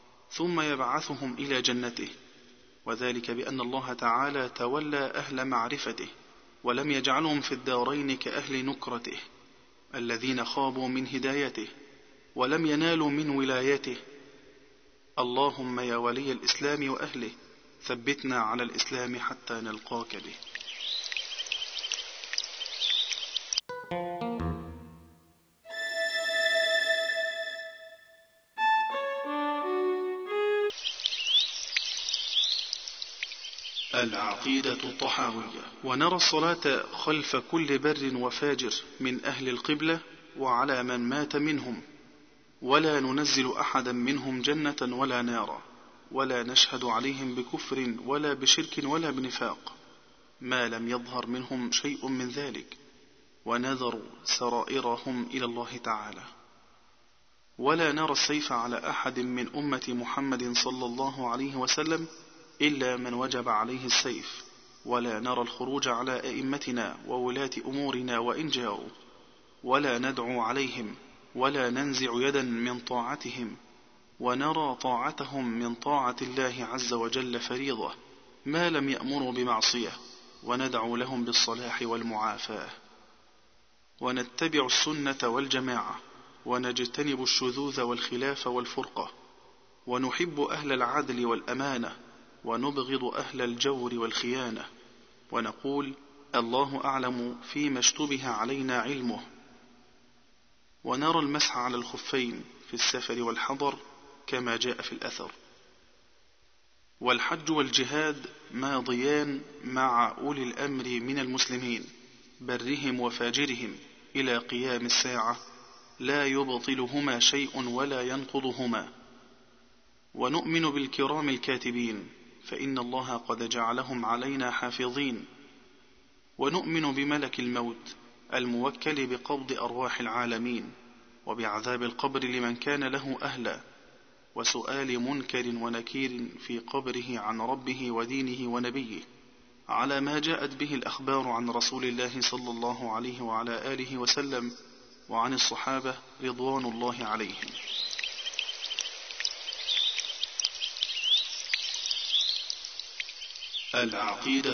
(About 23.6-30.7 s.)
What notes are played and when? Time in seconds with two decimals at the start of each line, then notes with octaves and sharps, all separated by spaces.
23.69 B4
23.91 F3
24.21 A#3
24.40 E2
25.69 E5 A6
28.58 A5
28.92 C#5
29.26 D4
29.64 F#4
30.27 G#4